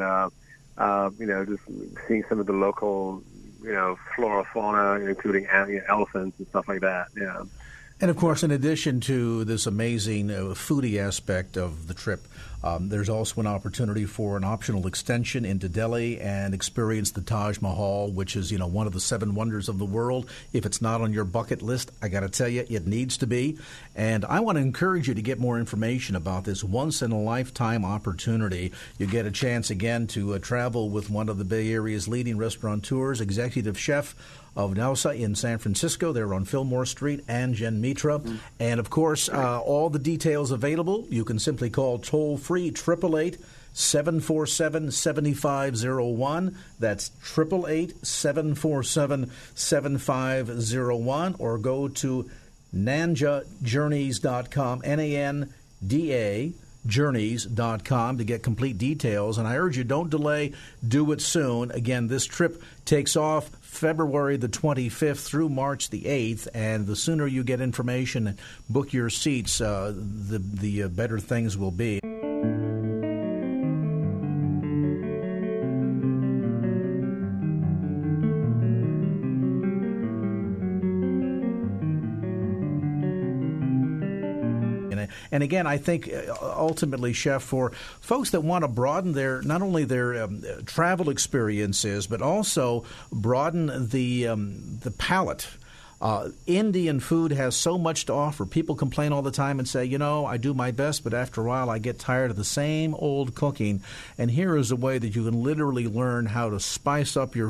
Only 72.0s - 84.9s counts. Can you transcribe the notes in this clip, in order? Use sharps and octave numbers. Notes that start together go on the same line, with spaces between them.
A3
D4
A2
A3
A3
D#4
F#3
C4
D#3
A3
G2
D3
F#2
D3
F#3
A3
F#3
A3
C3
G3
C3
G3
A#2
F#3
C3
G3
G2
D#3
F#2
D3
D#3
A3
A#2
F#3
D#3
G3
C3
F#3
G3
A#3
A2
G3
F#2
F#3
F#3
C4
F#3
A#3
G2
D#3
A2
F#3
G2
D3
D3
F#3
C3
D#3
C3
D#3
G3
D4
A#2
G3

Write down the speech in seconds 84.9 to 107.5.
And and again, I think uh, ultimately, Chef, for folks that want to broaden their not only their um, travel experiences, but also broaden the um, the palate uh, Indian food has so much to offer. People complain all the time and say, you know, I do my best, but after a while I get tired of the same old cooking. And here is a way that you can literally learn how to spice up your